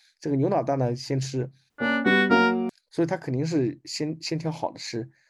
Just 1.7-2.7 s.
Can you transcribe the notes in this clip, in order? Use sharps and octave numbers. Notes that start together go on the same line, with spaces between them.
A#3 C#4 D4
G3 B3 F#4
F#3 A#3 A#4